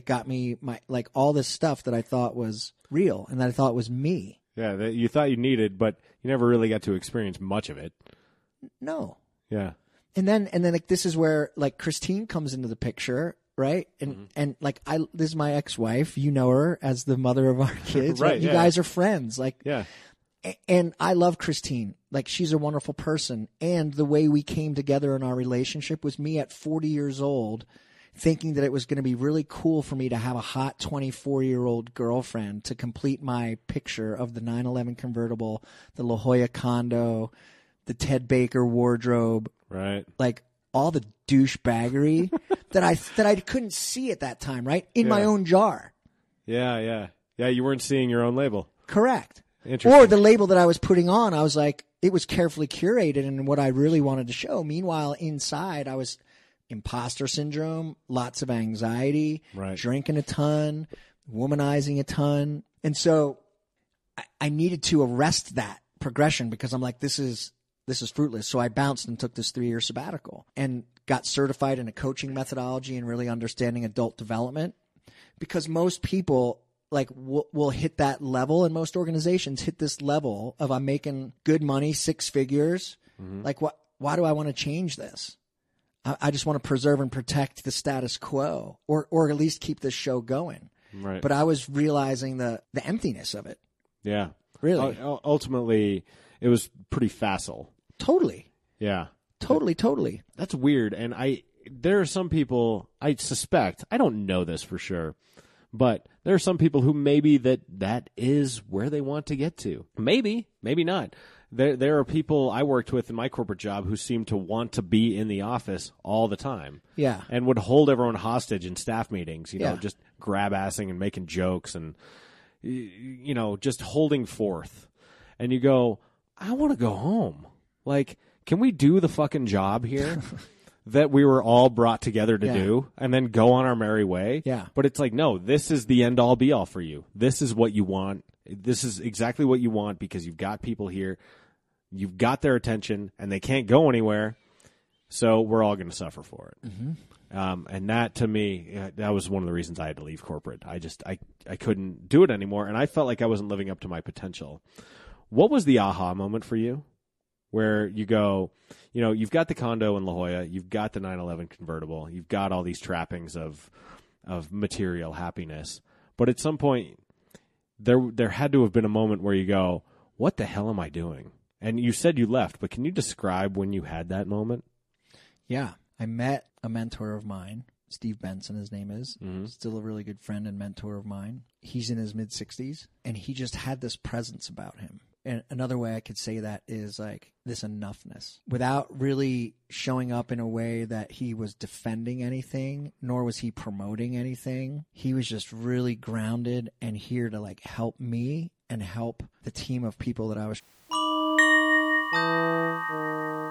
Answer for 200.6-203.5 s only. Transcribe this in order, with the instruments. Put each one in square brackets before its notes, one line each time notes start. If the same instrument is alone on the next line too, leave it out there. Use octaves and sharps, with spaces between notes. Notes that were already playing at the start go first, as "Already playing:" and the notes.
[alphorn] D#4 [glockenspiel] B5 D6 F#7
[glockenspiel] C#6 F#7 [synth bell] A#6
[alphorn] E3 [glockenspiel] A5 D#6 G6
[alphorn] D#3